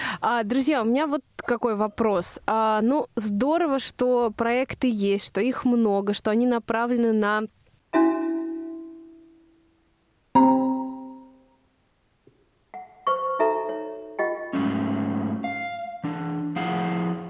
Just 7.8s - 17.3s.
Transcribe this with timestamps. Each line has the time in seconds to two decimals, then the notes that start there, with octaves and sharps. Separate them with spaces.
7.93 C#4 D4 E4 F#4 E5 A#5
10.35 C4 A#5
12.74 F#5
13.07 B4 C5 C#6
13.39 D#4 F#4 A4 E5 A#5
13.69 C#5
14.19 F4 G4 D#5 F#5 G5
14.53 G#2 F#3 G#3 A3 C#4
15.44 F5
16.04 E3 D4
16.56 F3 E4 G#4 F5 F#5